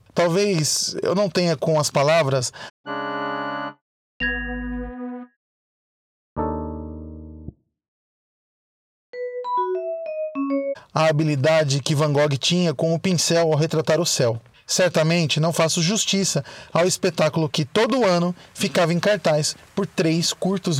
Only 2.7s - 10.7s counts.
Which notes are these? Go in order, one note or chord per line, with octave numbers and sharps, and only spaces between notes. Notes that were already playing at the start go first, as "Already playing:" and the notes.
C#3 G#3 D4 F#6
G#1 B3 G#6 A#6 F7
D#2 D4 D#4 A4 C#5
B4
B5
F#4
E5
D#5
C#4
C#5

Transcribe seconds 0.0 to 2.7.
Talvez eu não tenha com as palavras